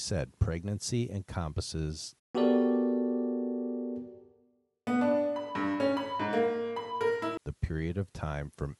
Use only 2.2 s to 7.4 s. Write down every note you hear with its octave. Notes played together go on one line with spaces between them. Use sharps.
B3 F#4 G4 A4 A#4 D5
B3
D4
B5
G2
C#4
B5
G#2
A#3
B5
A#4
E4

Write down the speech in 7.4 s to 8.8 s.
the period of time from